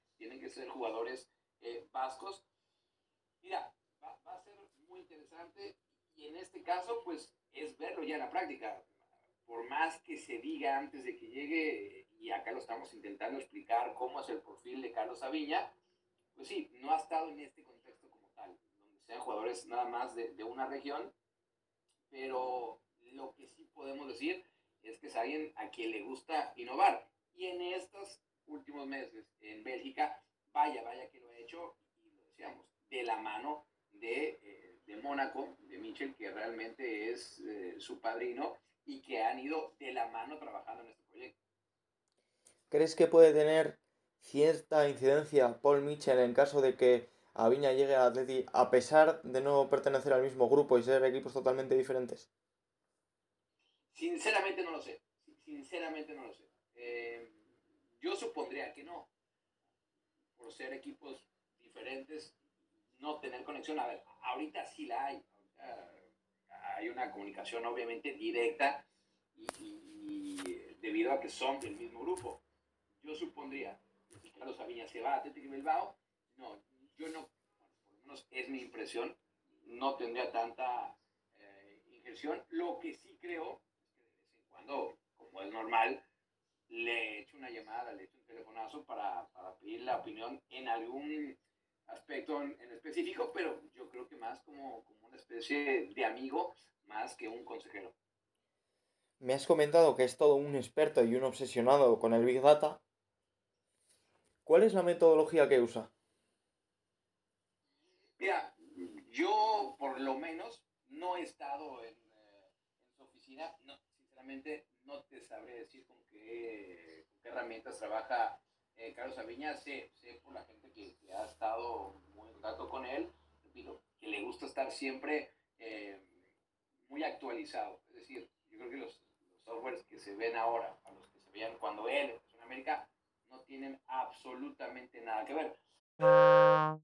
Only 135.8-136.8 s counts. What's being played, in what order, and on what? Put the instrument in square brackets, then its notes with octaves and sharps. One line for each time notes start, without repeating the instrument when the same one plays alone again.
[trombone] D#3 [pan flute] C5